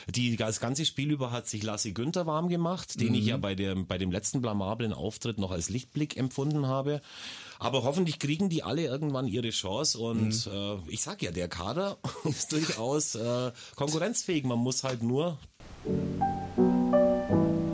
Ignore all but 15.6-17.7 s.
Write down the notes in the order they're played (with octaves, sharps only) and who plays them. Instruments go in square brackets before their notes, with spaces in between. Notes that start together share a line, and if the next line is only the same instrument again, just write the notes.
[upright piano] F#1 F#2 D3 A3
[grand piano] G5
[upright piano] B2 F#3 B3
[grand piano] D5
[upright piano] A1 G2 E3 [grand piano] B4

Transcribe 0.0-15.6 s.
Die, das ganze Spiel über hat sich Lassi Günther warm gemacht, den Mhm. ich ja bei dem, bei dem letzten blamablen Auftritt noch als Lichtblick empfunden habe. Aber hoffentlich kriegen die alle irgendwann ihre Chance und Mhm. äh, ich sag ja, der Kader ist durchaus äh, konkurrenzfähig. Man muss halt nur